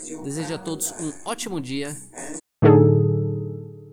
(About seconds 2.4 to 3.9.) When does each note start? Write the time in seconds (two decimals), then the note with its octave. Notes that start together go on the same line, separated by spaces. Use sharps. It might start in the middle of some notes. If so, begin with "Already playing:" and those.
2.62 A2 D3 F#3 D#4 G#4 A4